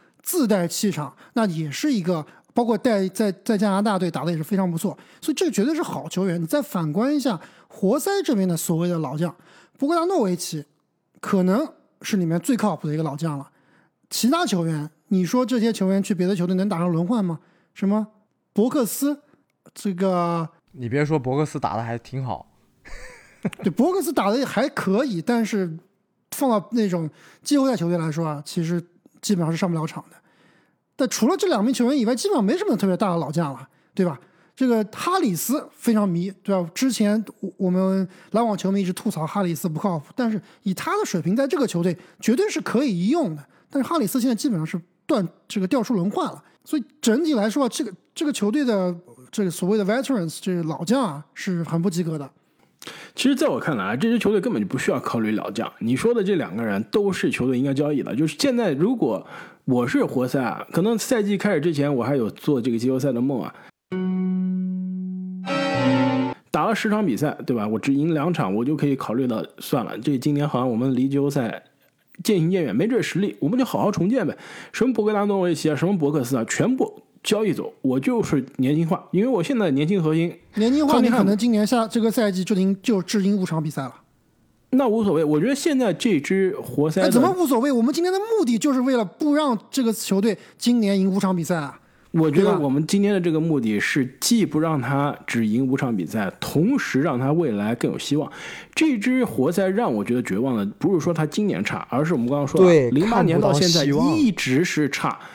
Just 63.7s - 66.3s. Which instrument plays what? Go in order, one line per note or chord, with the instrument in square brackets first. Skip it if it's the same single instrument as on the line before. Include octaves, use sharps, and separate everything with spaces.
[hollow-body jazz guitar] F#3
[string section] D#3 G5 E6 [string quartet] C#4
[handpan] B2 [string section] C4 D4 A#4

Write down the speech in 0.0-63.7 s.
自带气场，那也是一个，包括带在在加拿大队打的也是非常不错，所以这绝对是好球员。你再反观一下活塞这边的所谓的老将，博格达诺维奇，可能是里面最靠谱的一个老将了。其他球员，你说这些球员去别的球队能打上轮换吗？什么伯克斯，这个你别说伯克斯打的还挺好，对伯克斯打的还可以，但是放到那种季后赛球队来说啊，其实。基本上是上不了场的，但除了这两名球员以外，基本上没什么特别大的老将了，对吧？这个哈里斯非常迷，对吧？之前我们篮网球迷一直吐槽哈里斯不靠谱，但是以他的水平，在这个球队绝对是可以一用的。但是哈里斯现在基本上是断这个调出轮换了，所以整体来说，这个这个球队的 这个所谓的 veterans 这老将啊，是很不及格的。其实，在我看来，这支球队根本就不需要考虑老将。你说的这两个人都是球队应该交易的。就是现在，如果我是活塞啊，可能赛季开始之前，我还有做这个季后赛的梦啊。